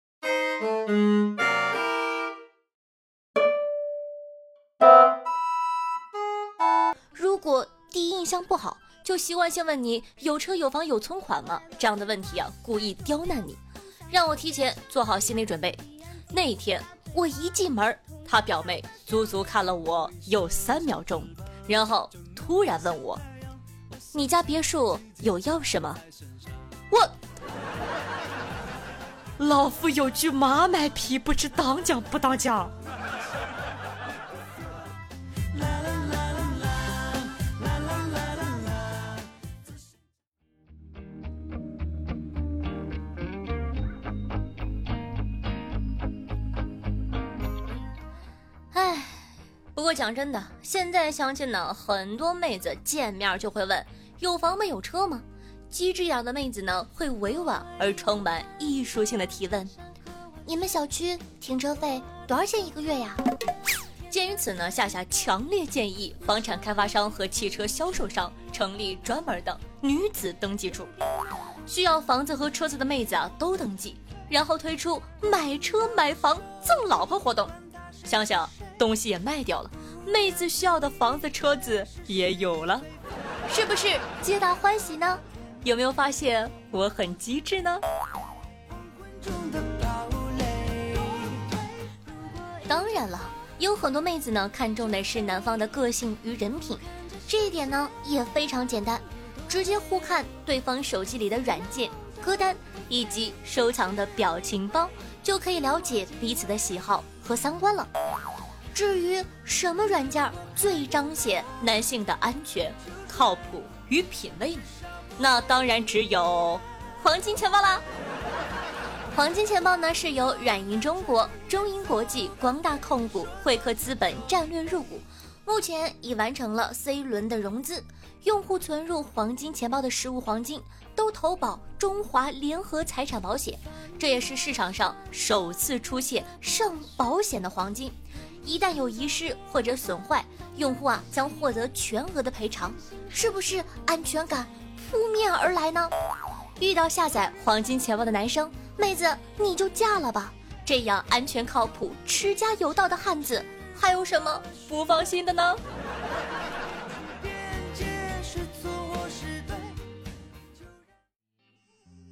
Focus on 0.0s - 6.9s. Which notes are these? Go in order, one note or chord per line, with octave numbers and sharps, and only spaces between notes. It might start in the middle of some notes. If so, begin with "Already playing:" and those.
D#4 C5
A3
G#3
C3 F#3 A#3 D5 F5
E4 G4 A#4
D5
B3 C4 E5
B5 E6
G#4
E4 F#5 A5